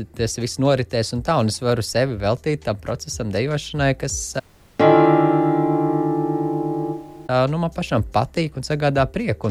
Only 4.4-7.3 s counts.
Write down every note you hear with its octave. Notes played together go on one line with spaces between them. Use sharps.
D3 D#3 E4 F4 G#5